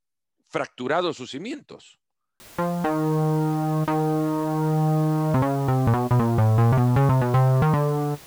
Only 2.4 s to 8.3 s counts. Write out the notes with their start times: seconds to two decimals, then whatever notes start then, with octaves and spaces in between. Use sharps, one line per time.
2.58 F3
2.84 D#3
3.88 D#3
5.34 C3
5.42 C#3
5.68 C3
5.87 A#2
5.94 B2
6.11 B2
6.19 A#2
6.38 A2
6.58 A#2
6.72 C3
6.77 B2
6.96 C#3
7.09 C3
7.21 B2
7.34 C3
7.62 D#3
7.74 D3